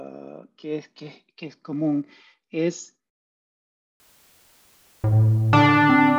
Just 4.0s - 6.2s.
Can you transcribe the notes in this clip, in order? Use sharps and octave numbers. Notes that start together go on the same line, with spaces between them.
A2
D3 D4
C4